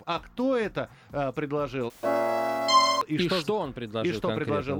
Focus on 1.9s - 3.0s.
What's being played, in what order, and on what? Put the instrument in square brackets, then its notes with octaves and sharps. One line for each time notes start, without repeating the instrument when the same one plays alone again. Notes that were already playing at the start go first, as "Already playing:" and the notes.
[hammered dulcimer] A#2 C#4 G#4 [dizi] E5
[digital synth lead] C6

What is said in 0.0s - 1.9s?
А кто это э, предложил?